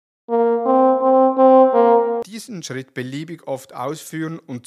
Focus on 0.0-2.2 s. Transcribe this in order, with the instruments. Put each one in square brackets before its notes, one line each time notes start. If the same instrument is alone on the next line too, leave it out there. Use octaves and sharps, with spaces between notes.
[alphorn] A#3
C4
C4
C4
A#3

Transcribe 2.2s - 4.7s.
diesen Schritt beliebig oft ausführen und